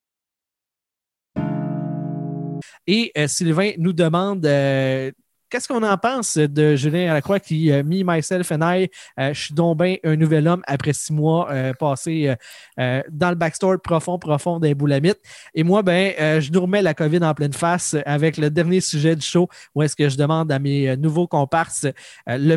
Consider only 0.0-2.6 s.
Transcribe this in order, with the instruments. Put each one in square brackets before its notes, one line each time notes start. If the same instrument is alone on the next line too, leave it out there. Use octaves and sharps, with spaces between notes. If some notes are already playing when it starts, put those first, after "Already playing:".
[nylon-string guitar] C#3 E3 G#3 D4